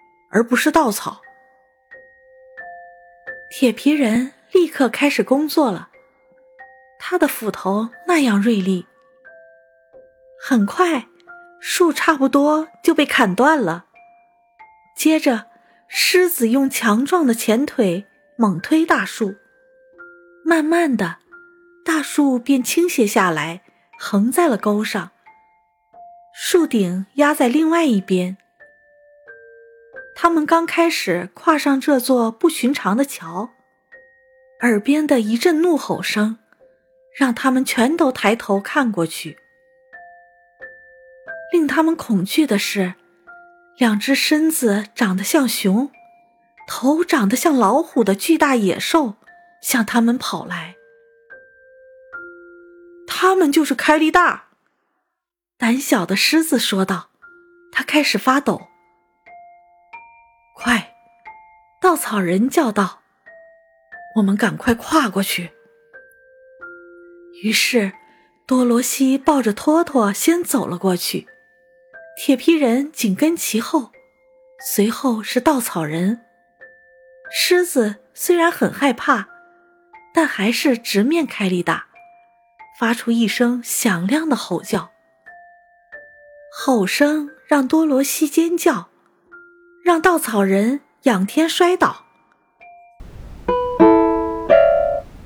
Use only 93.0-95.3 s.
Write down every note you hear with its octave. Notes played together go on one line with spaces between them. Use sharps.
B4
E4 A4
C#5 D5 E5 F5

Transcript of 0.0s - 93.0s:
而不是稻草。铁皮人立刻开始工作了，他的斧头那样锐利。很快，树差不多就被砍断了。接着，狮子用强壮的前腿猛推大树，慢慢的，大树便倾斜下来，横在了沟上。树顶压在另外一边。他们刚开始跨上这座不寻常的桥，耳边的一阵怒吼声，让他们全都抬头看过去。令他们恐惧的是，两只身子长得像熊、头长得像老虎的巨大野兽向他们跑来。他们就是开力大。胆小的狮子说道：“他开始发抖。”快！稻草人叫道：“我们赶快跨过去。”于是，多罗西抱着托托先走了过去，铁皮人紧跟其后，随后是稻草人。狮子虽然很害怕，但还是直面凯利达，发出一声响亮的吼叫。吼声让多罗西尖叫，让稻草人仰天摔倒，